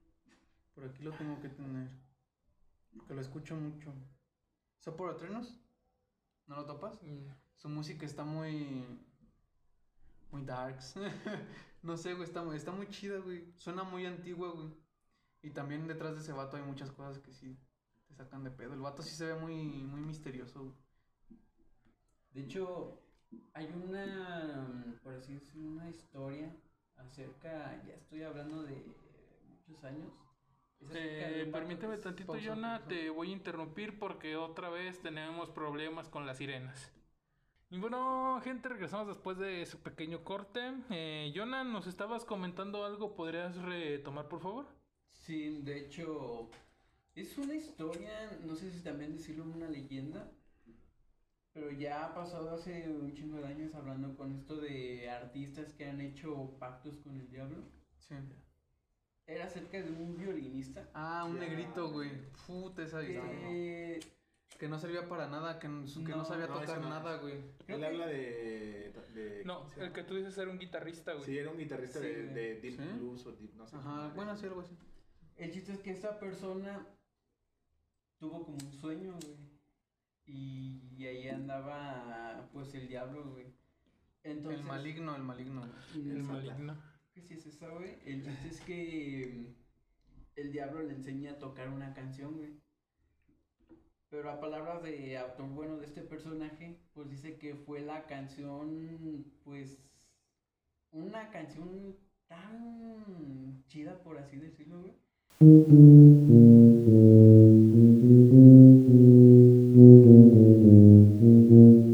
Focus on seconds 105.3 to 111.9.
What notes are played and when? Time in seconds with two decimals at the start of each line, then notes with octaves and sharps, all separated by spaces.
105.41 D#3
105.71 D3
106.29 A#2
106.87 A2
107.73 A#2
108.02 B2
108.31 C3
108.88 B2
109.76 B2
110.04 A#2
110.34 A2
110.63 G#2
111.21 A#2
111.49 A#2